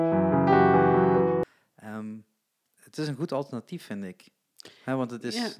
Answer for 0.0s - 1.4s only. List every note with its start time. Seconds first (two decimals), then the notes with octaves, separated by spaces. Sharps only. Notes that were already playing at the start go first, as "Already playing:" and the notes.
Already playing: E3 E4
0.12 F#2
0.32 C#3
0.47 G4
0.53 F#2 F#4
0.74 E3
0.94 F#2
1.15 E3